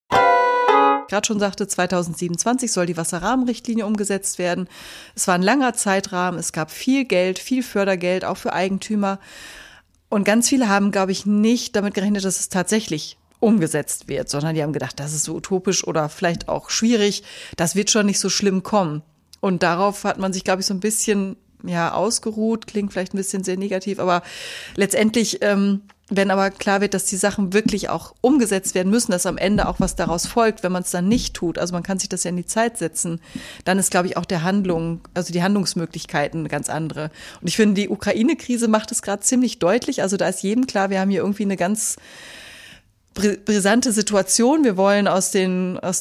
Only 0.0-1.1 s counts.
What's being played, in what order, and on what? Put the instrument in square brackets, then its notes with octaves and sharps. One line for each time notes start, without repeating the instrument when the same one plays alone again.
[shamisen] D4 G4 [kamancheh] B4 [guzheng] C5 F5
[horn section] C#4 G#4 [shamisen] A4